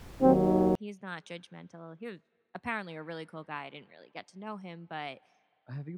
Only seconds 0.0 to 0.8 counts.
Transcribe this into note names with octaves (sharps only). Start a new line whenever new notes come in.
D#2 D#3 F#3 C4